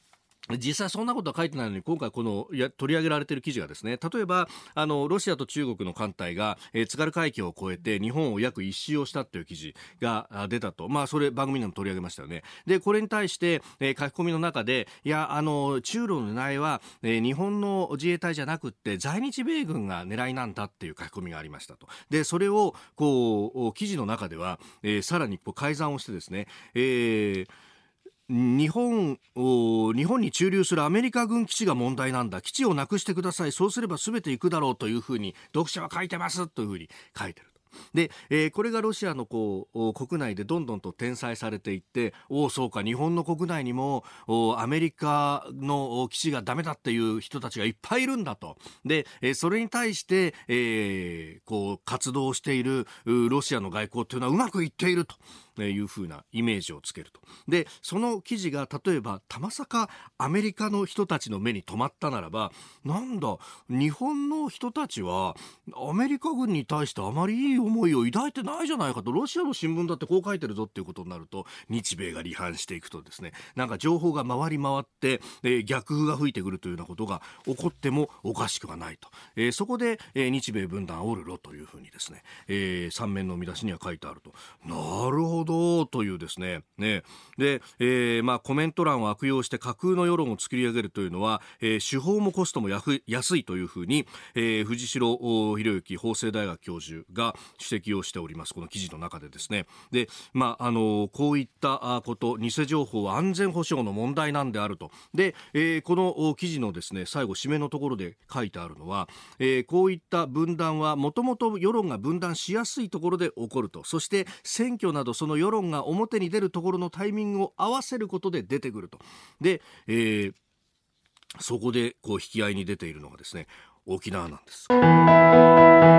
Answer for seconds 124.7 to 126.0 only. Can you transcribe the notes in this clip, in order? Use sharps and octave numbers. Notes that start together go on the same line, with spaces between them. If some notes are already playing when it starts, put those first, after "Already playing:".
Already playing: B3
E3
E4
B3
E4
E3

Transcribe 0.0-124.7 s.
実際そんなことは書いてないのに、今回このや取り上げられている記事がですね、例えば、あの、ロシアと中国の艦隊が、えー、津軽海峡を越えて日本を約一周をしたっていう記事が出たと。まあ、それ番組でも取り上げましたよね。で、これに対して、えー、書き込みの中で、いや、あの、中路の狙いは、えー、日本の自衛隊じゃなくって、在日米軍が狙いなんだっていう書き込みがありましたと。で、それを、こう、記事の中では、えー、さらにこう改ざんをしてですね、えー、日本を、日本に駐留するアメリカ軍基地が問題なんだ。基地をなくしてください。そうすれば全て行くだろうというふうに、読者は書いてますというふうに書いてる。で、えー、これがロシアのこう、国内でどんどんと転載されていって、おお、そうか、日本の国内にも、おアメリカの基地がダメだっていう人たちがいっぱいいるんだと。で、えー、それに対して、えー、こう、活動しているロシアの外交っていうのはうまくいっていると。いうふうなイメージをつけると。で、その記事が例えば、たまさかアメリカの人たちの目に留まったならば、なんだ、日本の人たちはアメリカ軍に対してあまりいい思いを抱いてないじゃないかと、ロシアの新聞だってこう書いてるぞっていうことになると、日米が離反していくとですね、なんか情報が回り回って、えー、逆風が吹いてくるというようなことが起こってもおかしくはないと。えー、そこで、えー、日米分断煽るろというふうにですね、えー、三面の見出しには書いてあると。なるほどほどというですね、ね、で、えー、まあコメント欄を悪用して架空の世論を作り上げるというのは、えー、手法もコストも安いというふうに、えー、藤代博之法政大学教授が指摘をしております。この記事の中でですね。で、まあ、あの、こういったこと、偽情報は安全保障の問題なんであると。で、えー、この記事のですね、最後、締めのところで書いてあるのは、えー、こういった分断は、もともと世論が分断しやすいところで起こると。そして、選挙などそのの世論が表に出るところのタイミングを合わせることで出てくると。で、えーそこでこう引き合いに出ているのがですね、沖縄なんです。